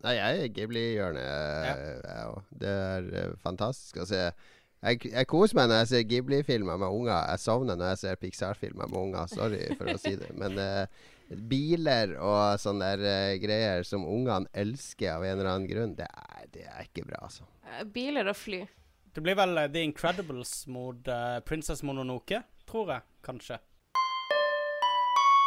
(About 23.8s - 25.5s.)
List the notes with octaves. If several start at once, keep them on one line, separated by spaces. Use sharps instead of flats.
C6
D5
B5
C#6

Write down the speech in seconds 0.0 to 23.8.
Nei, jeg er i Ghibli-hjørnet, jeg òg. Det er eh, fantastisk å se. Jeg, jeg koser meg når jeg ser Ghibli-filmer med unger. Jeg sovner når jeg ser Pixar-filmer med unger. Sorry for å si det. Men eh, biler og sånne der, eh, greier som ungene elsker av en eller annen grunn, det er, det er ikke bra, altså. eh, biler og fly. Det blir vel eh, The Incredibles mot uh, Princess Mononoke, tror jeg kanskje